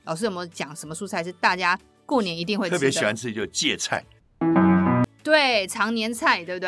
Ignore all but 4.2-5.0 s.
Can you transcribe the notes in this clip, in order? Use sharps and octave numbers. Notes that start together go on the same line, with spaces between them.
E3
F#2
B2